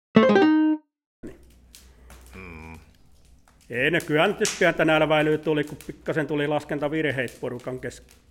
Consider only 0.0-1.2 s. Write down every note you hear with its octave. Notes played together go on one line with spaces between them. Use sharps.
A3
C5
G#3
G4
D#4